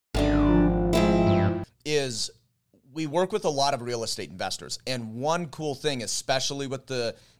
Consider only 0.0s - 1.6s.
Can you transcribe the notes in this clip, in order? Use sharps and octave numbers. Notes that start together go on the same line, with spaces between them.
G#1 F#2 D3 D4
F3
G#2 C4 E4
G2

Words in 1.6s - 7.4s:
is we work with a lot of real estate investors. And one cool thing, especially with the